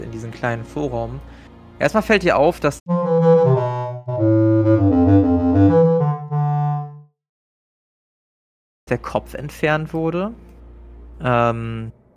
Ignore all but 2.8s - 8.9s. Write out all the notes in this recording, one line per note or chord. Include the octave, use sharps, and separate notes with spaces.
F3
E3
E3
E3
C3
B2
B2
A2
A2
G2
F2
G2
F2
F2
G2
E3
E3
D3
D3